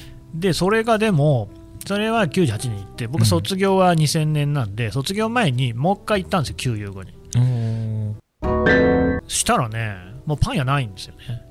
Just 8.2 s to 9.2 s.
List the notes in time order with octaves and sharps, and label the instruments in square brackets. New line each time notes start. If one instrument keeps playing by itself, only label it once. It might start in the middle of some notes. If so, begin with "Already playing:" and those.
[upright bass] D1 D2 [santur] D#4 F#4 B4
[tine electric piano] F2 B6 [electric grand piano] D3 G6 A6